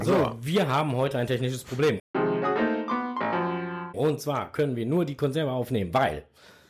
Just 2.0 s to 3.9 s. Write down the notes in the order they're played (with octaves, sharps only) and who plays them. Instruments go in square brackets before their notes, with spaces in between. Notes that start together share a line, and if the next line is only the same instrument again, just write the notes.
[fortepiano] C3 D#3 F3 G#3
C#4 F#4 G#4 D#6
A3 A#3 D#4 C5
B3 C6 D6
A1 C6
F#2 F3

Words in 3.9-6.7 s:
Und zwar können wir nur die Konserve aufnehmen, weil